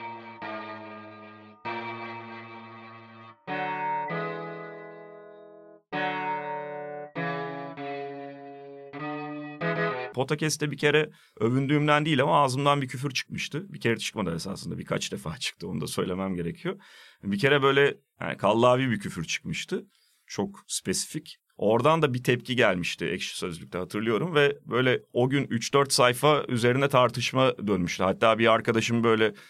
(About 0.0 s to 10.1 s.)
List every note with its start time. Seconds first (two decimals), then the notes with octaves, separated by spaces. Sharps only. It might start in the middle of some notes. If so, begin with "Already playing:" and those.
Already playing: A2
0.42 G#2
1.65 A2
3.47 D3 F#3
4.10 E3 G#3
5.93 D3 F#3
7.15 C#3 E3
7.77 C#3
8.93 C#3
8.99 D3
9.61 E3 G#3
9.75 E3 G#3
9.90 B2